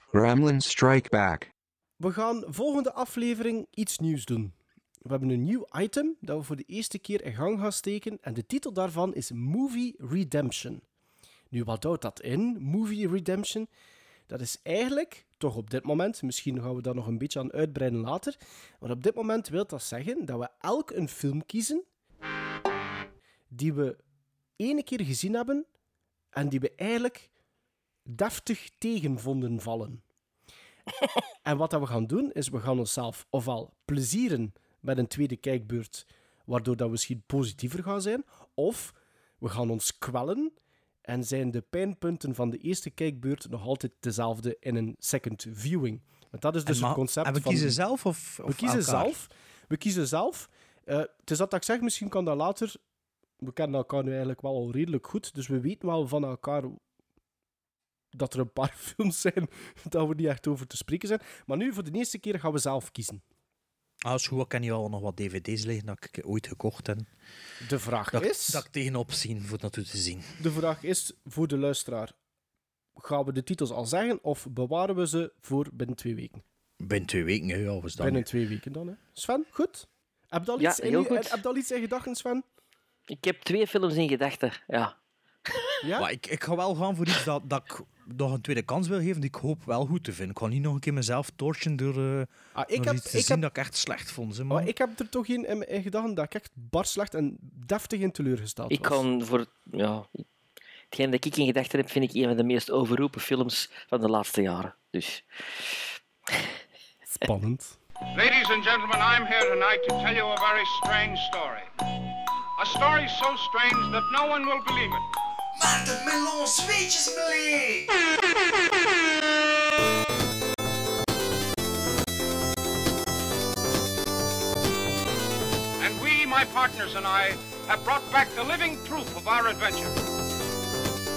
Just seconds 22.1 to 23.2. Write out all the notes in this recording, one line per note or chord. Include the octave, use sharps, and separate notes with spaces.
D#3 G#3 C4 G4
G2 D3 G#3 D4 G4